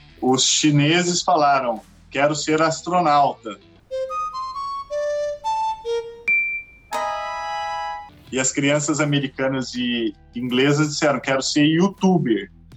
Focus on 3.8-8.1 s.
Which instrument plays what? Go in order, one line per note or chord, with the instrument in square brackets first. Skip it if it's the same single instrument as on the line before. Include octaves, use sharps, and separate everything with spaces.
[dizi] C5
D#6
C6
C#6
D5
A5
A#4
[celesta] D7
[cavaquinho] D#5 A#5 [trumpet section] E5 B5 [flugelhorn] G#5